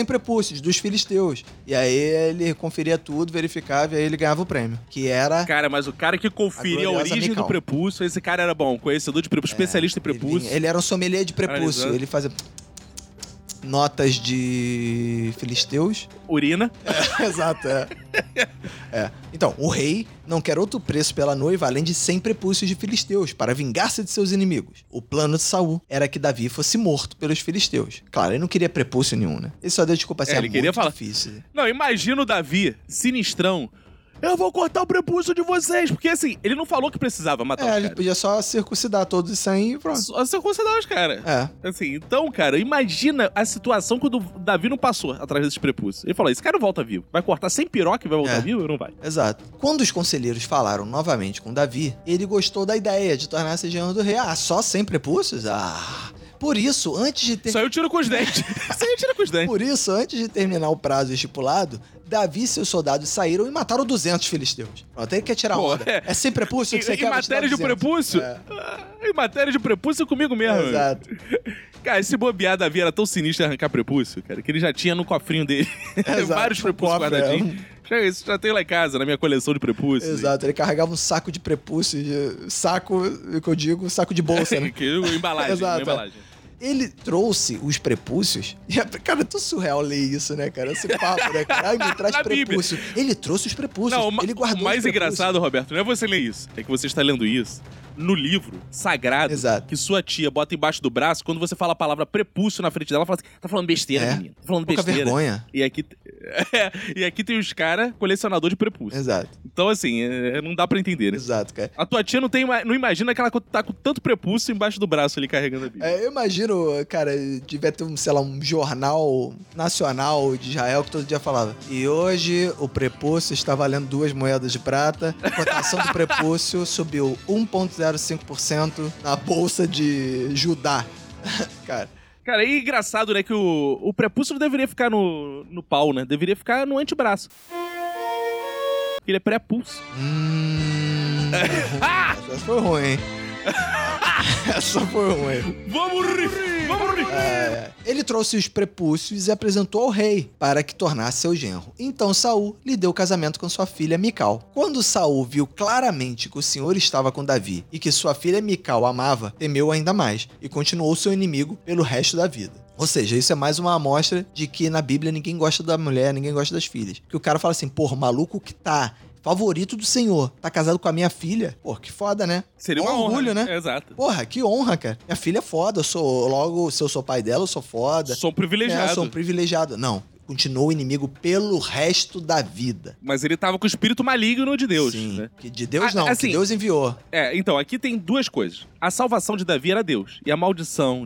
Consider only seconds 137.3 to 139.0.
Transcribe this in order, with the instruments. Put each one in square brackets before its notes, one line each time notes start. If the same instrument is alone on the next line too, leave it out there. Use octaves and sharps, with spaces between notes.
[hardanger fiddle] F4
A#4
C#5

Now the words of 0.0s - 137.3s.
prepúcios, dos filisteus. E aí ele conferia tudo, verificava e aí ele ganhava o prêmio. Que era. Cara, mas o cara que conferia a, a origem Mical. do prepúcio, esse cara era bom, conhecedor de prepúcio, é, especialista em prepúcio. Ele, ele, era um sommelier de prepúcio. Ele fazia notas de filisteus. Urina. É, exato, é. é. Então, o rei não quer outro preço pela noiva além de 100 prepúcios de filisteus para vingar-se de seus inimigos. O plano de Saul era que Davi fosse morto pelos filisteus. Claro, ele não queria prepúcio nenhum, né? Ele só deu desculpa assim, é, ele é queria falar... difícil. Não, imagina o Davi, sinistrão, eu vou cortar o prepúcio de vocês. Porque assim, ele não falou que precisava matar é, os caras. ele podia só circuncidar todos isso aí e pronto. Só circuncidar os caras. É. Assim, então, cara, imagina a situação quando o Davi não passou atrás desses prepúcios. Ele falou: esse cara volta vivo. Vai cortar sem piroca e vai voltar é. vivo ou não vai? Exato. Quando os conselheiros falaram novamente com Davi, ele gostou da ideia de tornar-se genro do rei. Ah, só sem prepúcios? Ah. Por isso, antes de ter. Só eu tiro com os dentes. Só eu tiro com os dentes. Por isso, antes de terminar o prazo estipulado, Davi e seus soldados saíram e mataram 200 filisteus. Pronto, ele quer tirar Pô, onda. É, é sem prepúcio que você em, quer Em matéria de prepúcio? É. Ah, em matéria de prepúcio comigo mesmo. Exato. Cara, esse bobear Davi era tão sinistro arrancar prepúcio, cara, que ele já tinha no cofrinho dele vários prepúcios guardadinhos. É. Isso já tem lá em casa, na minha coleção de prepúcios. Exato, ele carregava um saco de prepúcio, de... saco, que eu digo, saco de bolsa, né? que, embalagem, Exato, embalagem. Ele trouxe os prepúcios. Cara, é tão surreal ler isso, né, cara? Esse papo, né, cara? Ai, me traz prepúcio. Ele trouxe os prepúcios. Não, ele guardou o mais engraçado, Roberto, não é você ler isso. É que você está lendo isso no livro sagrado Exato. que sua tia bota embaixo do braço, quando você fala a palavra prepúcio na frente dela, ela fala assim: tá falando besteira, é. menino. Tá falando Pouca besteira. vergonha. E aqui, é, e aqui tem os caras colecionador de prepúcio. Exato. Então, assim, é, não dá pra entender, né? Exato, cara. A tua tia não, tem, não imagina que ela tá com tanto prepúcio embaixo do braço ali carregando a Bíblia. É, eu imagino, cara, devia ter um, sei lá, um jornal nacional de Israel que todo dia falava. E hoje o prepúcio está valendo duas moedas de prata. A cotação do prepúcio subiu 1,05% na bolsa de Judá. Cara. Cara, e engraçado, né, que o, o prepúcio não deveria ficar no, no pau, né? Deveria ficar no antebraço,